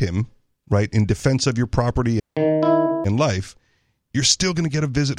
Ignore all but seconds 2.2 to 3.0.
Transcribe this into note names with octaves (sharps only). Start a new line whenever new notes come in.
D#3
E4